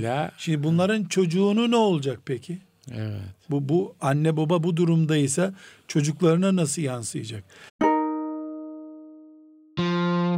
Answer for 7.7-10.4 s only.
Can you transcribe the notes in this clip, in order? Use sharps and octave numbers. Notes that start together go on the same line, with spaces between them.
D#4 A#4
F3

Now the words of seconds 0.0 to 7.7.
Bela. Şimdi bunların çocuğunu ne olacak peki? Evet. Bu bu anne baba bu durumdaysa çocuklarına nasıl yansıyacak?